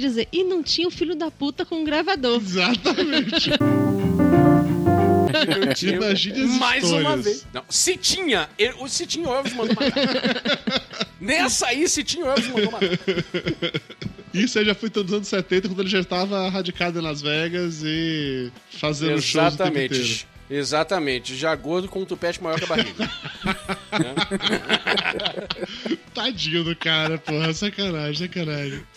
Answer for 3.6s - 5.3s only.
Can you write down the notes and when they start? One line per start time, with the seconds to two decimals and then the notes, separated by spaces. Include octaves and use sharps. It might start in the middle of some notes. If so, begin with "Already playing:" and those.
Already playing: A2 C3 D4
3.69 G3
3.86 G3
4.03 F2
4.19 C4 D4
4.32 D3 F4
4.45 D4
4.54 F3
4.70 F3
4.86 G2 F4
4.98 G4
5.04 G3 F4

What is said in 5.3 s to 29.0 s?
Imagine as Mais uma histórias. vez. Não, se tinha, ele- o se tinha, o Elvis mandou matar. Nessa aí, se tinha, o Elvis mandou matar. Isso aí já foi todos os anos 70, quando ele já estava radicado em Las Vegas e fazendo shows o tempo inteiro. Exatamente. Exatamente. Já gordo com um tupete maior que a barriga. Tadinho do cara, porra. Sacanagem, sacanagem.